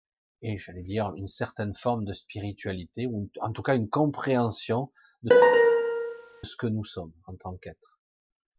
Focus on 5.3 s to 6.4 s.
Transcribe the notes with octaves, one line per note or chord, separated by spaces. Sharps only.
B4
A#5
A#4